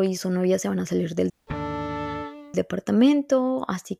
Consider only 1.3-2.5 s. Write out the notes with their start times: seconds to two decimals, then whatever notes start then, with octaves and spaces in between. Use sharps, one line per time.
1.50 D#2 G#2 D3 D4 A4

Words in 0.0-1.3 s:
y su novia se van a salir del